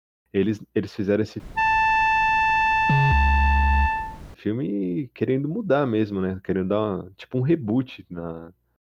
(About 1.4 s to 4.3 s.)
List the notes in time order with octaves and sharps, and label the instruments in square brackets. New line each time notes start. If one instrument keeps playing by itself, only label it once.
[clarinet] A5
[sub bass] C#3
C#2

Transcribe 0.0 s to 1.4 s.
eles, eles fizeram esse